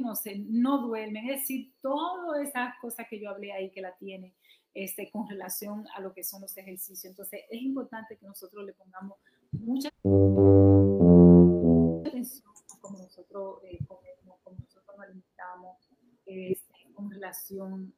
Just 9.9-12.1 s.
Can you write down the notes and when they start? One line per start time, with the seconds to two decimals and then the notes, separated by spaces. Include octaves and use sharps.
10.05 G2
10.36 G2
10.99 F2
11.62 E2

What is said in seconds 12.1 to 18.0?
atención a cómo nosotros eh, comemos, cómo nosotros nos alimentamos, este, con relación